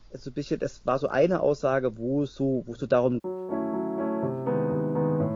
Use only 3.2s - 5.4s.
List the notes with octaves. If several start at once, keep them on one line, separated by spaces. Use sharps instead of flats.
F#3
A3 C#4 E4
F#3
A3 C#4 E4
C3
D#3 G#3 B3 D#4
C3
D#3 G#3 B3 D#4
A2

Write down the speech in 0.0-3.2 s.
so ein bisschen, das war so eine Aussage, wo es so, wo es so darum